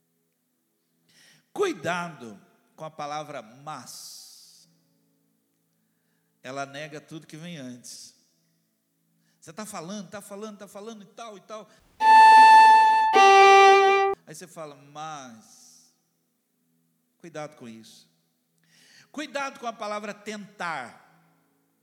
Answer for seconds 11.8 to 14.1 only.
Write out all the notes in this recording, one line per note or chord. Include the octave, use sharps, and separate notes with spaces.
A5
G4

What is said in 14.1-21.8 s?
Aí você fala, mas. Cuidado com isso. Cuidado com a palavra tentar.